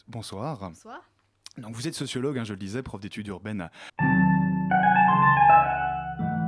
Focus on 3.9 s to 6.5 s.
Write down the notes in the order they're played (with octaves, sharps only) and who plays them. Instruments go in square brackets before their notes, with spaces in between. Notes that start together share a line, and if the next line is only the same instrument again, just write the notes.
[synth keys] E2 C3 D#3 F#3 C4 [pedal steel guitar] A5
[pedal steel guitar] F#5
G#5
A5
[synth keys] C#2 C#3 E3 [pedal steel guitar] C6
[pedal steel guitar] A5
G#5
E5
F#5
[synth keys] G#2 E3 A3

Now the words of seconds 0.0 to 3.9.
Bonsoir. Bonsoir. Donc vous êtes sociologue, hein, je le disais, prof d'études urbaines à,